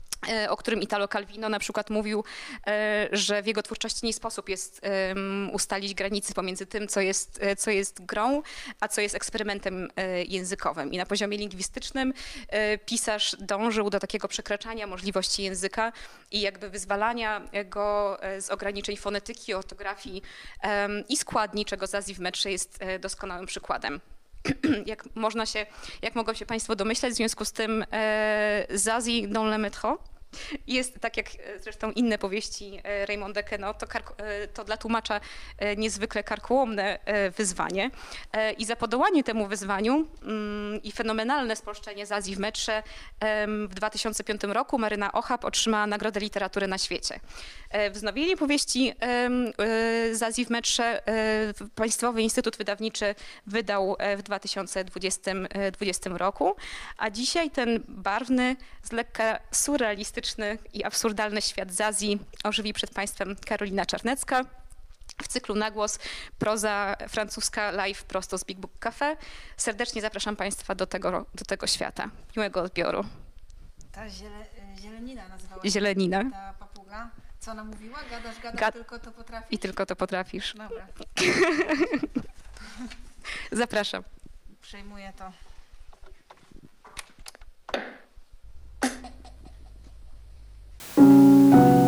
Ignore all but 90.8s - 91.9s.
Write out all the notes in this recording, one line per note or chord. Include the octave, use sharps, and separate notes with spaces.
C#3 G3 C#4
C#2 B2 F#3 B3 F#5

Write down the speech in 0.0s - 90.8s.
o którym Italo Calvino na przykład mówił, e, że w jego twórczości nie sposób jest ustalić granicy pomiędzy tym, co jest, e, co jest grą, a co jest eksperymentem językowym. I na poziomie lingwistycznym pisarz dążył do takiego przekraczania możliwości języka i jakby wyzwalania go z ograniczeń fonetyki, ortografii i składni, czego Zazi w metrze jest doskonałym przykładem. jak można się, jak mogą się Państwo domyśleć, w związku z tym e, dans le métro jest, tak jak e, zresztą inne powieści e, Raymonda Keno, to, e, to dla tłumacza niezwykle karkołomne wyzwanie. I za podołanie temu wyzwaniu mm, i fenomenalne spolszczenie z Azji w metrze w 2005 roku Maryna Ochab otrzymała Nagrodę Literatury na świecie. Wznowienie powieści z Azji w metrze Państwowy Instytut Wydawniczy wydał w 2020 roku, a dzisiaj ten barwny, z lekka surrealistyczny i absurdalny świat Zazji ożywi przed Państwem Karolina Czarnecka. W cyklu Nagłos proza francuska live prosto z Big Book Cafe. Serdecznie zapraszam Państwa do tego, do tego świata. Miłego odbioru. Ta ziele, zielenina nazywała Zielenina. Ta papuga. Co ona mówiła? Gadasz, gadasz, Gad... tylko to potrafisz? I tylko to potrafisz. Dobra. zapraszam. Przejmuję to.